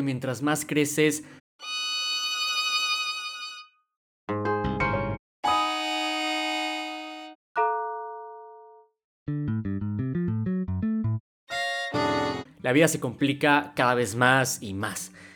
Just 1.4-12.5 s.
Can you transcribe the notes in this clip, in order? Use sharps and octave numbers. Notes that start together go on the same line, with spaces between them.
D#6 F#6
G#2
G#4 C5
C2
G1 A2 C3 C#4 A#4 C5 C#7
C#5
D#4 F#5 G#5 B5 D#6
A4 F5 A#5 D6 F#6
D3
A2
G2
G#2
C3
F3
A2
F#3
F#2
A3
A2
C#5 F5 F6 A#6 C7
C2 F2 A2 C#4 D4 F#4 G#4